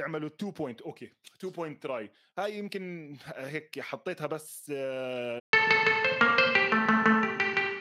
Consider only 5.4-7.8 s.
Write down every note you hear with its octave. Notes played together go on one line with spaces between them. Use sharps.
A4
A4
A4
C5
A#3
C5
G4
A3
A3
A3
G4
G4
G4